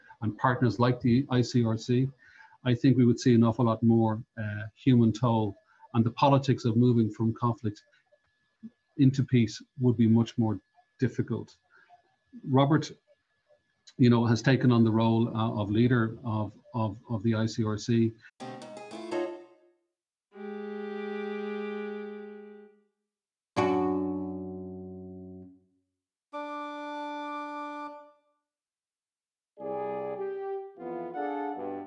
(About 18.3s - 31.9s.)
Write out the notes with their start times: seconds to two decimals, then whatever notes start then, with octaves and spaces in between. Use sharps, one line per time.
18.40 B2 D3 A3 C4 G4
18.62 G#2
18.77 G#4
18.91 A3 E4 F4
19.11 D#4 F4 F#4 A4 C#5 E5
20.34 G#3 G4
23.56 F#2 D4 F#4
26.33 D4 D6
29.59 C2 G#4 D5
30.17 G4
30.78 F2 E3 B3 F4
31.14 D4 G#4 A4 D5 F5 F#5
31.56 G2 B2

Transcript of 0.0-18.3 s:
and partners like the ICRC, I think we would see an awful lot more uh, human toll, and the politics of moving from conflict into peace would be much more difficult. Robert, you know, has taken on the role uh, of leader of, of, of the ICRC,